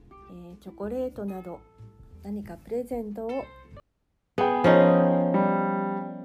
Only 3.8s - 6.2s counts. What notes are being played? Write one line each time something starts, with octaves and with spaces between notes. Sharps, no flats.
B3 G#4 G5
F3 C#4 D#4
G3